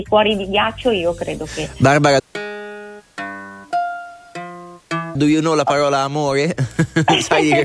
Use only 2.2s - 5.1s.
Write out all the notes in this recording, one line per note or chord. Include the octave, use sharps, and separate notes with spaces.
G#3
G2
F5
F3
E3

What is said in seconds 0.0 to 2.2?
cuori di ghiaccio io credo che Barbara,